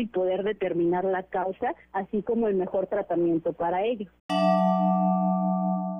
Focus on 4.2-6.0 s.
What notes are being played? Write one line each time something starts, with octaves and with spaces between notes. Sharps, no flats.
F#3 D4 E5 F#5 A5 D6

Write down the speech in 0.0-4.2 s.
Y poder determinar la causa, así como el mejor tratamiento para ello.